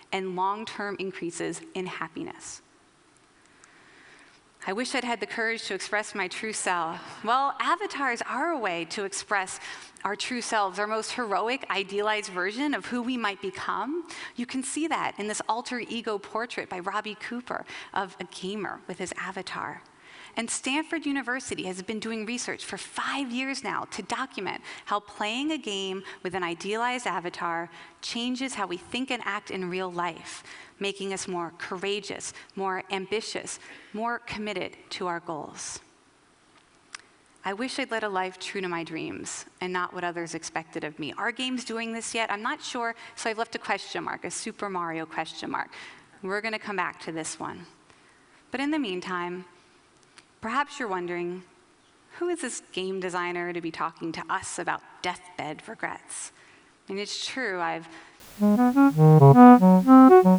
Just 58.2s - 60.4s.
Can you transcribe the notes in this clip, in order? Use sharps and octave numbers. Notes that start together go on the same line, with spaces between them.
G#3
B3
C#4
D#3
C#3
B3
F#3
C4
F#4
F#3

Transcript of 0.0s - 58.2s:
and long term increases in happiness. I wish I'd had the courage to express my true self. Well, avatars are a way to express our true selves, our most heroic, idealized version of who we might become. You can see that in this alter ego portrait by Robbie Cooper of a gamer with his avatar. And Stanford University has been doing research for five years now to document how playing a game with an idealized avatar changes how we think and act in real life making us more courageous, more ambitious, more committed to our goals. I wish I'd led a life true to my dreams and not what others expected of me. Are games doing this yet? I'm not sure, so I've left a question mark, a Super Mario question mark. We're going to come back to this one. But in the meantime, perhaps you're wondering who is this game designer to be talking to us about deathbed regrets? I mean, it's true, I've